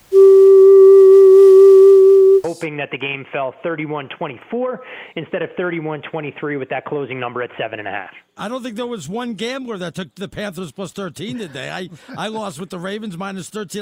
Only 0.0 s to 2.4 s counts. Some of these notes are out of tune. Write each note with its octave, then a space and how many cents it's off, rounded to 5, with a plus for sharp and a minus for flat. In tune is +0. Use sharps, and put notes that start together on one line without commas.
G4 -20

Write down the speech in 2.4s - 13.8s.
hoping that the game fell 31 24 instead of 31 23 with that closing number at 7.5. I don't think there was one gambler that took the Panthers plus 13 today. I, I lost with the Ravens minus 13.